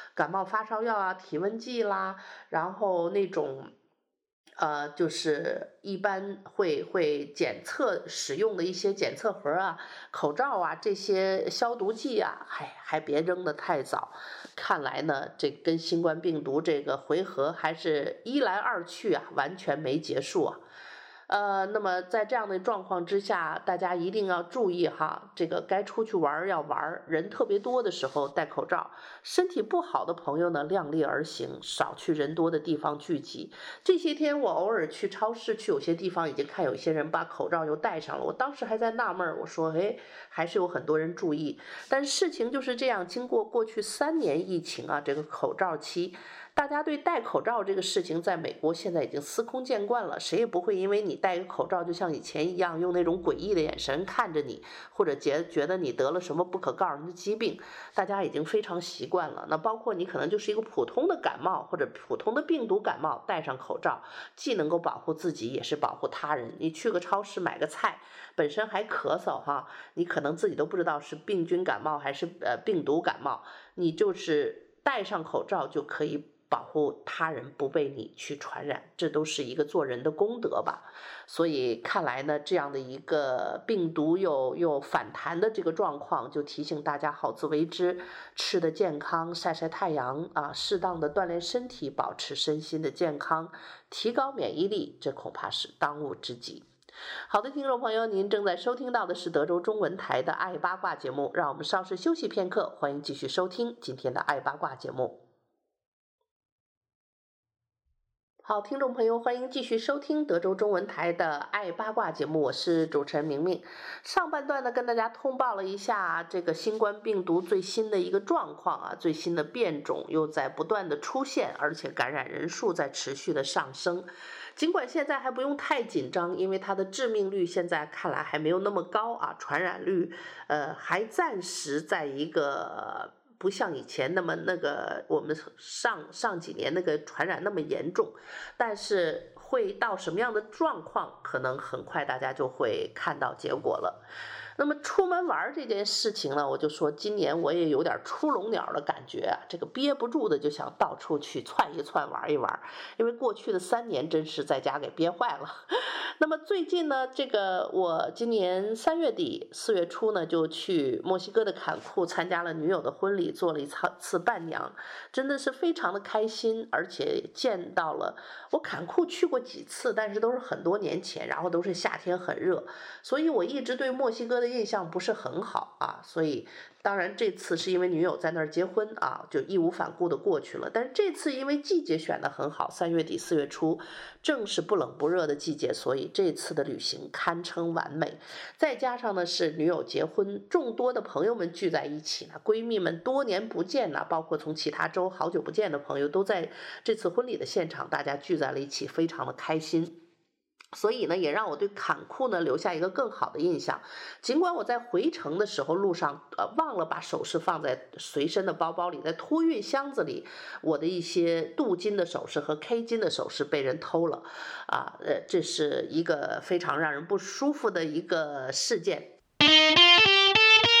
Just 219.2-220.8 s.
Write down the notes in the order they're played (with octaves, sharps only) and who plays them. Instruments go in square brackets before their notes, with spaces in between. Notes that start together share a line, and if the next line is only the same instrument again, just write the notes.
[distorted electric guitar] D4
D#4
F4
A4
G4
A4
A#4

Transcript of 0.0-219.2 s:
感冒发烧药啊，体温计啦，然后那种。呃，就是一般会会检测使用的一些检测盒啊、口罩啊这些消毒剂啊，还还别扔得太早。看来呢，这跟新冠病毒这个回合还是一来二去啊，完全没结束啊。呃，那么在这样的状况之下，大家一定要注意哈，这个该出去玩要玩，人特别多的时候戴口罩。身体不好的朋友呢，量力而行，少去人多的地方聚集。这些天我偶尔去超市，去有些地方已经看有些人把口罩又戴上了。我当时还在纳闷，我说，哎，还是有很多人注意。但事情就是这样，经过过去三年疫情啊，这个口罩期。大家对戴口罩这个事情，在美国现在已经司空见惯了，谁也不会因为你戴个口罩，就像以前一样，用那种诡异的眼神看着你，或者觉觉得你得了什么不可告人的疾病。大家已经非常习惯了。那包括你可能就是一个普通的感冒或者普通的病毒感冒，戴上口罩，既能够保护自己，也是保护他人。你去个超市买个菜，本身还咳嗽哈，你可能自己都不知道是病菌感冒还是呃病毒感冒，你就是戴上口罩就可以。保护他人不被你去传染，这都是一个做人的功德吧。所以看来呢，这样的一个病毒又又反弹的这个状况，就提醒大家好自为之，吃得健康，晒晒太阳啊，适当的锻炼身体，保持身心的健康，提高免疫力，这恐怕是当务之急。好的，听众朋友，您正在收听到的是德州中文台的《爱八卦》节目，让我们稍事休息片刻，欢迎继续收听今天的《爱八卦》节目。好，听众朋友，欢迎继续收听德州中文台的《爱八卦》节目，我是主持人明明。上半段呢，跟大家通报了一下这个新冠病毒最新的一个状况啊，最新的变种又在不断的出现，而且感染人数在持续的上升。尽管现在还不用太紧张，因为它的致命率现在看来还没有那么高啊，传染率呃还暂时在一个。不像以前那么那个，我们上上几年那个传染那么严重，但是会到什么样的状况，可能很快大家就会看到结果了。那么出门玩这件事情呢，我就说今年我也有点出笼鸟的感觉，这个憋不住的就想到处去窜一窜玩一玩，因为过去的三年真是在家给憋坏了。那么最近呢，这个我今年三月底四月初呢，就去墨西哥的坎库参加了女友的婚礼，做了一次伴娘，真的是非常的开心，而且见到了我坎库去过几次，但是都是很多年前，然后都是夏天很热，所以我一直对墨西哥的印象不是很好啊，所以当然这次是因为女友在那儿结婚啊，就义无反顾的过去了。但是这次因为季节选得很好，三月底四月初，正是不冷不热的季节，所以这次的旅行堪称完美。再加上呢是女友结婚，众多的朋友们聚在一起呢，闺蜜们多年不见呢，包括从其他州好久不见的朋友都在这次婚礼的现场，大家聚在了一起，非常的开心。所以呢，也让我对坎库呢留下一个更好的印象。尽管我在回程的时候路上呃忘了把首饰放在随身的包包里，在托运箱子里，我的一些镀金的首饰和 K 金的首饰被人偷了，啊，呃，这是一个非常让人不舒服的一个事件。